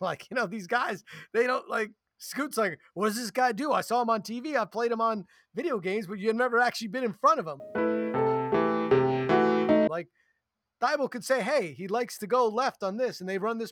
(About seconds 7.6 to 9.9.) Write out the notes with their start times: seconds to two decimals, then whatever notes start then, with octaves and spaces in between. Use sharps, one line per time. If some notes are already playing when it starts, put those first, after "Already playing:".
Already playing: D#5
7.75 A3 E4 B4
8.14 C3 A4
8.52 E3 A3 G4
8.91 C3 G4
9.29 E3 A3 F#4
9.69 A3 D#4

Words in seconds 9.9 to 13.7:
Like, Thybulle could say, hey, he likes to go left on this, and they run this